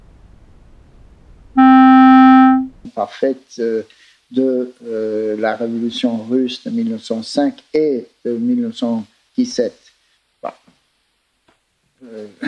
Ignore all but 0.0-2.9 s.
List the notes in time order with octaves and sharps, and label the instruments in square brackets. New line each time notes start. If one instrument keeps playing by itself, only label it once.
[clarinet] C4